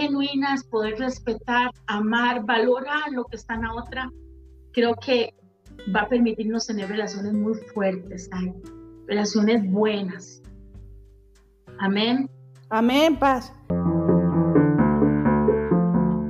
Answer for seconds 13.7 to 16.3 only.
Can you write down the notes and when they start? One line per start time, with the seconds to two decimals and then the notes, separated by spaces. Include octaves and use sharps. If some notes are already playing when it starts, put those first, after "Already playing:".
Already playing: F2
13.85 E3
14.09 F2
14.32 E3
14.55 D3
14.78 D2
15.02 D3
15.25 D2
15.48 A3
15.71 F3
15.94 D2